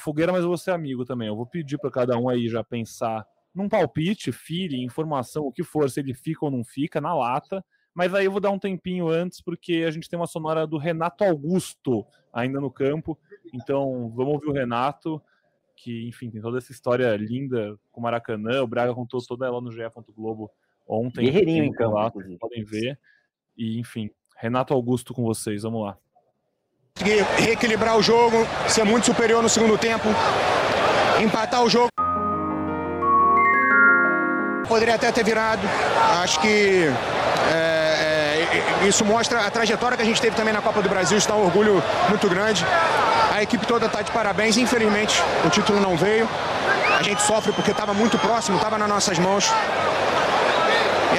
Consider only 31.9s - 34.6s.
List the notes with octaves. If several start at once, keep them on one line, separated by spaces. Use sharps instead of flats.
F2 D#6
G#3
D#3
F2
A#4
F4
A#3 C#6
G3
G4 C7
A#6
C4 G#6
G6
G#3 F6
F3
D#4
C4
G#3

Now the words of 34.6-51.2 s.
poderia até ter virado. Acho que é, é, isso mostra a trajetória que a gente teve também na Copa do Brasil, isso dá um orgulho muito grande. A equipe toda está de parabéns. Infelizmente, o título não veio. A gente sofre porque estava muito próximo, estava nas nossas mãos. E